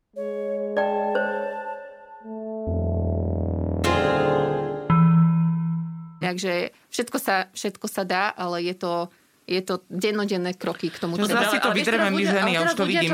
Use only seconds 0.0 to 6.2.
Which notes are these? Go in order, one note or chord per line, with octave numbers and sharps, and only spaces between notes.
G#3 C#5
D5 G5 A5
C5 C#5
A3
D#1 F2
D3 C4 F4 G#4
E3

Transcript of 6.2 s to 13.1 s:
Takže všetko sa, všetko sa dá, ale je to, je to dennodenné kroky k tomu. No, si to vydreme my ženy, ja už to vidím.